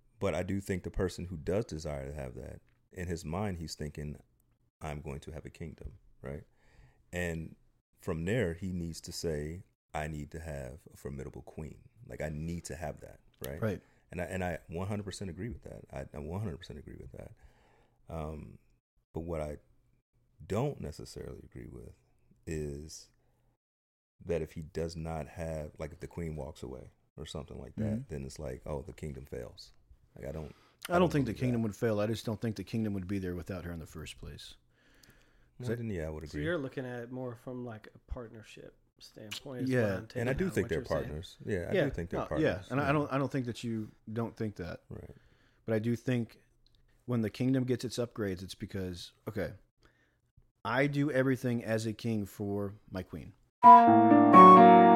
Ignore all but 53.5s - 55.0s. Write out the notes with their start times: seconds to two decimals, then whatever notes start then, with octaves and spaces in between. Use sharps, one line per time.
53.63 A#3 B5
53.87 A2
54.11 D4
54.34 F#3 C#6
54.57 A#3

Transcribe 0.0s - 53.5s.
but I do think the person who does desire to have that in his mind, he's thinking, "I'm going to have a kingdom," right? And from there, he needs to say, "I need to have a formidable queen. Like I need to have that," right? right and I and I 100% agree with that. I, I 100% agree with that. Um, but what I don't necessarily agree with is that if he does not have, like, if the queen walks away or something like that, Mhm. then it's like, oh, the kingdom fails. Like, I don't. I don't think the kingdom that. would fail. I just don't think the kingdom would be there without her in the first place. Well, then, yeah, I would agree. so you're looking at it more from like a partnership standpoint. Yeah, and and I do think they're you're saying. partners. Yeah, I Yeah. do think they're No, partners. yeah, and I don't. I don't think that you don't think that, Right. but I do think when the kingdom gets its upgrades, it's because okay, I do everything as a king for my queen.